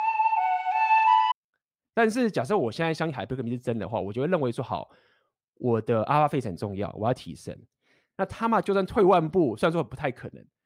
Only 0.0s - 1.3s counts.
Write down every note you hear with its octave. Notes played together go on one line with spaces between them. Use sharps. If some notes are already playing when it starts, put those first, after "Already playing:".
Already playing: A5
F#5
A5
B5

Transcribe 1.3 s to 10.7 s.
但是，假设我现在相信 hypergamy 是真的话，我就会认为说：“好，我的阿拉费很重要，我要提升。”那他妈就算退万步，虽然说不太可能，